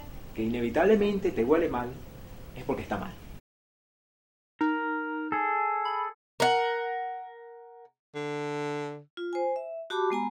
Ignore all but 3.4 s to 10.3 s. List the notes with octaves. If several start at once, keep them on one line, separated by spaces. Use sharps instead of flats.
D#4 A#4
G#4 A4
B5
A#4 F#5
D3
F4
C5 G#5
E5
F#4 G4 A5 B5 D6
G#3 B3 G#5 A#5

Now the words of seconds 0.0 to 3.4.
que inevitablemente te huele mal, es porque está mal.